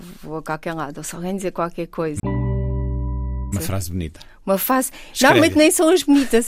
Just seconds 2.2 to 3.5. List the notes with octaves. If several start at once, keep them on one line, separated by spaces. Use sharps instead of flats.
B1 G3 D4 B5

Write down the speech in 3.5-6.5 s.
Uma frase bonita. Uma frase. Escreve. Normalmente nem são as bonitas.